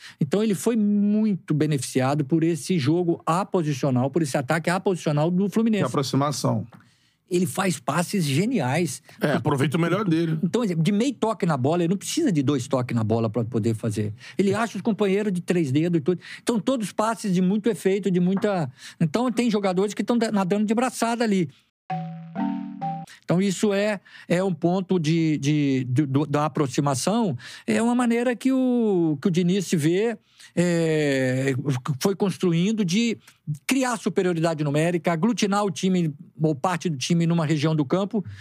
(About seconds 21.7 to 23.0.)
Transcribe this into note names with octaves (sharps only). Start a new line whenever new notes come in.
E3 F#5
G3 A#3 C#4
E3 G5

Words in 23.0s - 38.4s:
Então, isso é, é um ponto de, de, de- da aproximação. É uma maneira que o, que o Diniz se vê. é, foi construindo de criar superioridade numérica, aglutinar o time ou parte do time numa região do campo